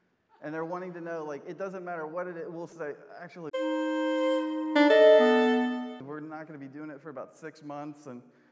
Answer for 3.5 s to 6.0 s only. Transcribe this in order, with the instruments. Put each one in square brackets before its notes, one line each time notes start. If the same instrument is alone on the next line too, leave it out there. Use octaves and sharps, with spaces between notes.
[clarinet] D#4 [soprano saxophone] C5
[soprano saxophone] D4
[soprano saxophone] A4 [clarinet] D#5
[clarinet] B3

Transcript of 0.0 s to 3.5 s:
and they're wanting to know like it doesn't matter what it is we'll say actually